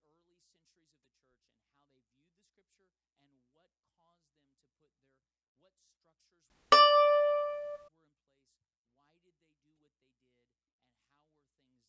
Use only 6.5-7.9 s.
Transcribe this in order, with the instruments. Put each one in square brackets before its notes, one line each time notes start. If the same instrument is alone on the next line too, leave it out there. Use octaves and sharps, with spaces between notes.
[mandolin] D5